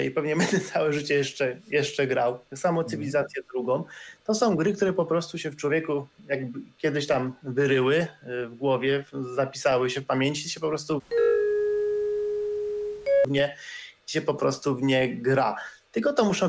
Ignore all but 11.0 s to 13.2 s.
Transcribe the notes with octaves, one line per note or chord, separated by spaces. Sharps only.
A#4
G#4
C#5